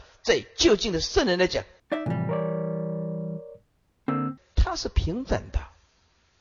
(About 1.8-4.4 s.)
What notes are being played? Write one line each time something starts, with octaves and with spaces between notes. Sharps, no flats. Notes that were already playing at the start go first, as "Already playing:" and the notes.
D#4 D5 E5
A2 C3 E3 F3 G3
A#4 C#5 D5
D3 A#3 C4 E6